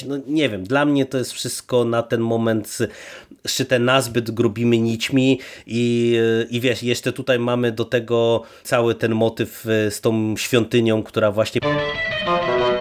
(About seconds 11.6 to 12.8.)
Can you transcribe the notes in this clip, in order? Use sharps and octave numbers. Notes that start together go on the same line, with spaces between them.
D3 D5
E5
E5
D#5
F3 D#5
E5
B2
B2 D#5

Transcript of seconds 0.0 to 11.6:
No nie wiem, dla mnie to jest wszystko na ten moment szyte nazbyt grubimi nićmi i, i wiesz, jeszcze tutaj mamy do tego cały ten motyw z tą świątynią, która właśnie